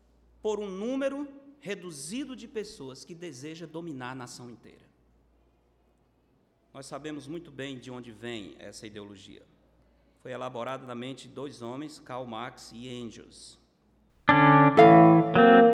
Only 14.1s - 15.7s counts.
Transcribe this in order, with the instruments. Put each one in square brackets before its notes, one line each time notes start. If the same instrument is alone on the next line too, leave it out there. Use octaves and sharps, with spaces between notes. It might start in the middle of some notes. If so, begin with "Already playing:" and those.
[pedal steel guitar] D3 C#4 D4
[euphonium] A2 [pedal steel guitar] E3 [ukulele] A4 F5
[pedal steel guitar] F#3 C4 [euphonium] A#3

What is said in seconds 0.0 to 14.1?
por um número reduzido de pessoas que deseja dominar a nação inteira. Nós sabemos muito bem de onde vem essa ideologia. Foi elaborada na mente de dois homens, Karl Marx e Engels.